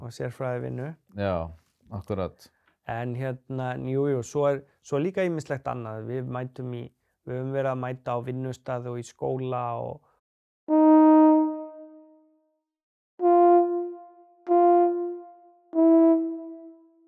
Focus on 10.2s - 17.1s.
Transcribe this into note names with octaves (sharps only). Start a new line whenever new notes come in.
D#4
F4
F4
E4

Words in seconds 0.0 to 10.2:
og sérfræði vinnu. Já, akkurat. En hérna, jú, jú, svo svo er líka ýmislegt annað. Við mætum í, við höfum verið að mæta á vinnustað og í skóla og,